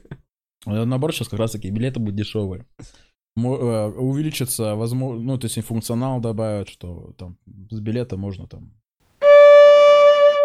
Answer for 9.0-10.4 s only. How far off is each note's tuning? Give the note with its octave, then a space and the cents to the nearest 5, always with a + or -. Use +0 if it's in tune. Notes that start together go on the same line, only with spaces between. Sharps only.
D5 -20